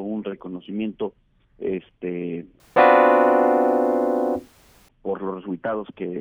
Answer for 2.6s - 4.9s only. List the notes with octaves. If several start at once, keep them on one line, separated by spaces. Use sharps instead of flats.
B3 C4 D4 F4 F#4 B4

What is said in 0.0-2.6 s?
un reconocimiento este